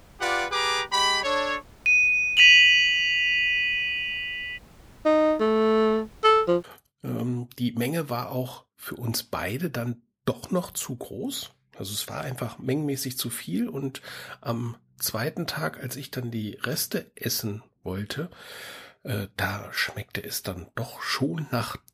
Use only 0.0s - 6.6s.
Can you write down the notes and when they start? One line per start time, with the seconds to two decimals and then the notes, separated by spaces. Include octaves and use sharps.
0.21 F4 G4 B4 D5 F#5
0.51 G4 G#4 B4 A#5 D6
0.92 G#3 G4 B5
1.23 D4 A4 C#5
1.86 D#7
2.37 B6 D#7 F7 F#7
5.05 D#4
5.40 A3
6.24 A4
6.48 F3